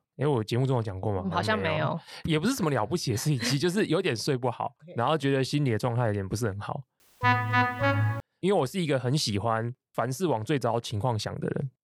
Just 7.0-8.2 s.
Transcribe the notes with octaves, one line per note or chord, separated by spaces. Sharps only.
A2 B3
B3
A2 C#4
G#2
A2